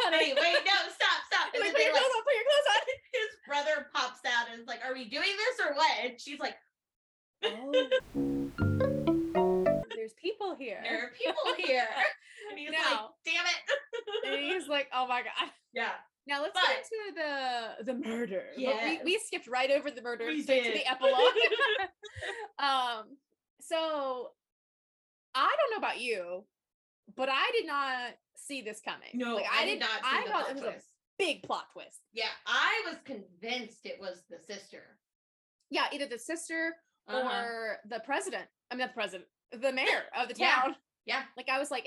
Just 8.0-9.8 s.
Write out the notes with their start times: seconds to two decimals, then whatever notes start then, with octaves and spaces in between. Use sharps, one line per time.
8.14 C#2
8.58 D2 G2 F6
8.80 C5 C#5
9.07 E4
9.35 F#3 D#5 F5 A#5
9.66 G1 D5 E5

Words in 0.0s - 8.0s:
honey. Honey, wait no stop stop and like, then put your like clothes on, put your clothes on. his brother pops out and is like, "Are we doing this or what?" And she's like, Oh,